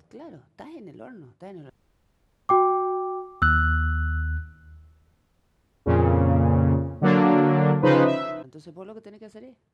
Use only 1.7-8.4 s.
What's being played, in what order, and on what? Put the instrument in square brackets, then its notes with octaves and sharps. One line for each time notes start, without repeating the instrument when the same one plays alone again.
[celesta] F#4 G5 D6
[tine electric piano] D#2 F#6 [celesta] E6
[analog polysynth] F2 A#2 C#3
D3 F#3 A#3 D4
C#3 F3 D#4 B4 C5
E5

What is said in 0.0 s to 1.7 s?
Claro, estás en el horno, estás en el horno.